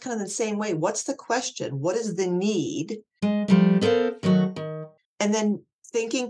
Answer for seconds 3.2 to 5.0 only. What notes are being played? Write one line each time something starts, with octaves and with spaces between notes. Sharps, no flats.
G#3
F3 G3 A3
B3 A4 A#4 C5 F5
D#3 F#3 A3 F#4
D#3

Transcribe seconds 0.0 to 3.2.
kind of the same way. What's the question? What is the need?